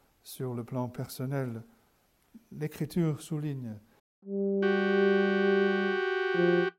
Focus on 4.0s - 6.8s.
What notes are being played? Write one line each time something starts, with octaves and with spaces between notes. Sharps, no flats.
G3
F#4 G4
F3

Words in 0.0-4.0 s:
sur le plan personnel. L'Écriture souligne